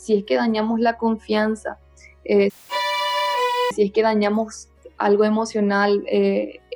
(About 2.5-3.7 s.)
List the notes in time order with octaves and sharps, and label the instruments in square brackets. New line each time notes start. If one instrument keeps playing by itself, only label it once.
[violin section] D5 [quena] B5
[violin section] B4